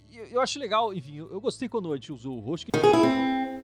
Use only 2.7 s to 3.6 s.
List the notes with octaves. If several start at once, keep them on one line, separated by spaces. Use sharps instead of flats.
D#3
G#4
E4
C4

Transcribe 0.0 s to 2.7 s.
Eu, eu acho legal, enfim, eu, eu gostei quando a gente usou o roxo, que